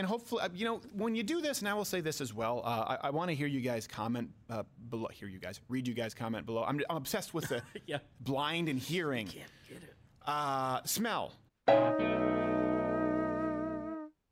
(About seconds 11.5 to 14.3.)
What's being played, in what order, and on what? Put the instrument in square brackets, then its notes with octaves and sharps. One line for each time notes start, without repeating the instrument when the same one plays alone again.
[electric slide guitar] A#2 C#3 G#5 [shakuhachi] D#4 [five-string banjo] C#5 E5 G5
[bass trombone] B1 [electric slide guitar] A3